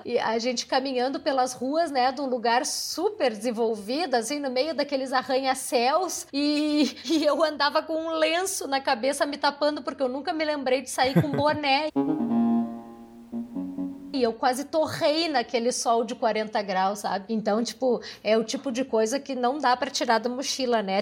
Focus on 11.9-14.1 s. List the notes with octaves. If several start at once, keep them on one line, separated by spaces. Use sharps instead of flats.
C#3
D#3
A#2
A#2
A#2
F#2
F#2